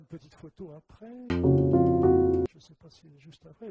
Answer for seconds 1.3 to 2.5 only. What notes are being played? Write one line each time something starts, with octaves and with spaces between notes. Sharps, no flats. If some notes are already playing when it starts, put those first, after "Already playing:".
Already playing: F2
C#3 F#4
F2 F4
F2 F#4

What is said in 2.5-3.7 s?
je ne sais pas si juste après,